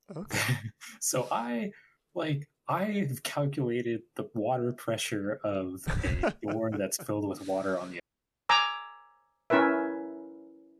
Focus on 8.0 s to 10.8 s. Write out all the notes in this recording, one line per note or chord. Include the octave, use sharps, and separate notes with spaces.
G#5 A#5 D6 E6
C#4 E4 A#4 B4 E5